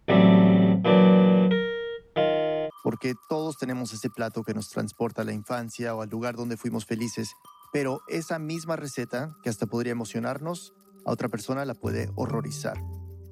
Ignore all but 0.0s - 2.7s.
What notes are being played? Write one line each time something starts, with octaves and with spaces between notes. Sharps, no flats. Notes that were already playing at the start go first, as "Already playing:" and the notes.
A1 C3 F#3 G3 A3 D5
A#2 E3 F#3 D4 D5
A#4
D#3 F4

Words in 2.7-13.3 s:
porque todos tenemos ese plato que nos transporta a la infancia o al lugar donde fuimos felices, pero esa misma receta, que hasta podría emocionarnos, a otra persona la puede horrorizar.